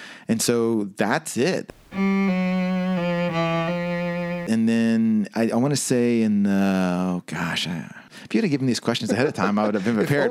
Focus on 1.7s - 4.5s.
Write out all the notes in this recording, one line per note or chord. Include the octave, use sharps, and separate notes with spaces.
G3
F#3
F3
E3
F3